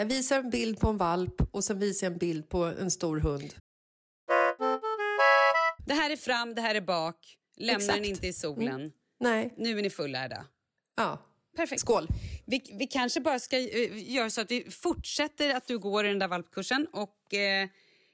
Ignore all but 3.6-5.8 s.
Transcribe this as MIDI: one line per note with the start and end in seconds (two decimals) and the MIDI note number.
4.29 4.49 65
4.29 4.49 71
4.29 4.49 73
4.29 4.49 75
4.61 4.74 60
4.61 4.74 69
4.83 4.94 69
4.98 5.17 68
5.19 5.51 73
5.19 5.51 76
5.19 5.51 80
5.19 5.51 83
5.54 5.68 76
5.54 5.68 83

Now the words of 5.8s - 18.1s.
Det här är fram, det här är bak. Lämna Exakt. den inte i solen. Nej. Nu är ni fullärda. Ja. Perfekt. Skål. Vi, vi kanske bara ska eh, göra så att vi fortsätter att du går i den där valpkursen. Och, eh,